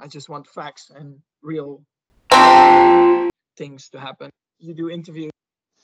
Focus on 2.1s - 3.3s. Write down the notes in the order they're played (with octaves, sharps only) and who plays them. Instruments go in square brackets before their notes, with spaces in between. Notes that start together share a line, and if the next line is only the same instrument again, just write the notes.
[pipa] C4 G4 [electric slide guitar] F4 A5 A#5